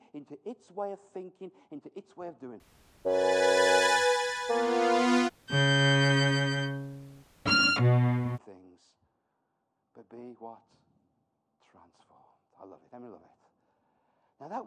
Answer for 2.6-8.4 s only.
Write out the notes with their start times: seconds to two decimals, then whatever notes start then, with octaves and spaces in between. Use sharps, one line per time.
3.05 F#2 B4 G#5 A6
4.49 A#3 B3 F4
5.49 C#3 G6
7.48 F6
7.81 B2